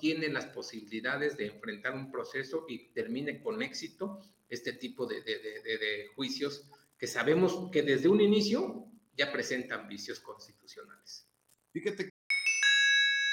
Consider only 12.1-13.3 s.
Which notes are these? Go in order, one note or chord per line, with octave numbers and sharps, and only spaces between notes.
C#7
E7
G#6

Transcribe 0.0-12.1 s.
tiene las posibilidades de enfrentar un proceso y termine con éxito este tipo de, de, juicios que sabemos que desde un inicio ya presentan vicios constitucionales. Fíjate